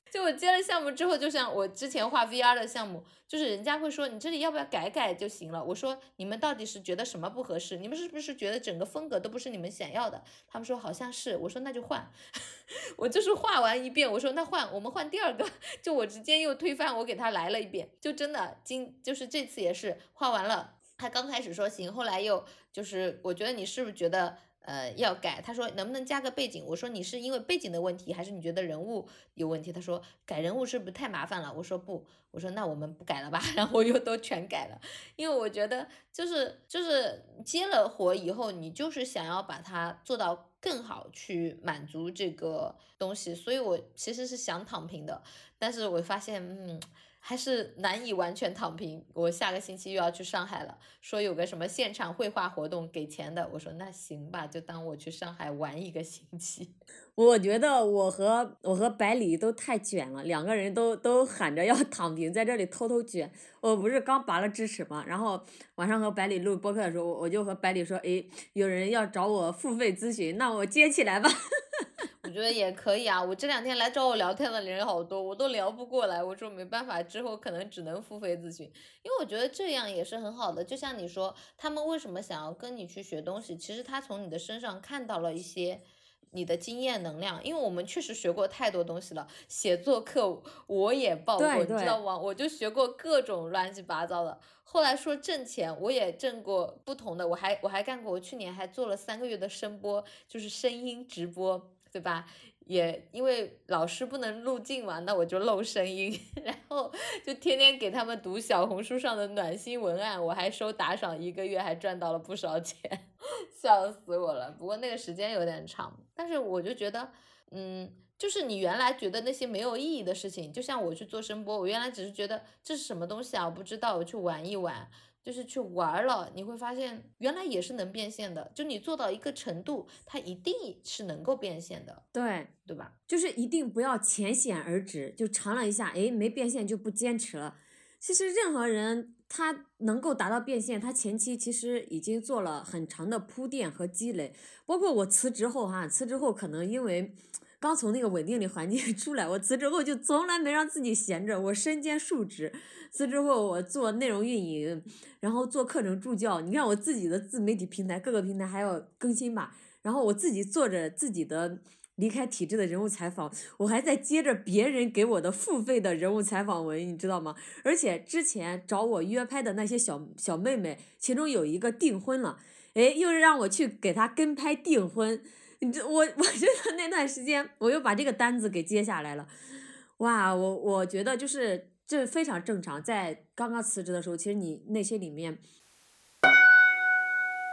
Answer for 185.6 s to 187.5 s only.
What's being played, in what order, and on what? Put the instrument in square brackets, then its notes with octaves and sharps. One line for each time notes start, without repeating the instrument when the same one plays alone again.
[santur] F#5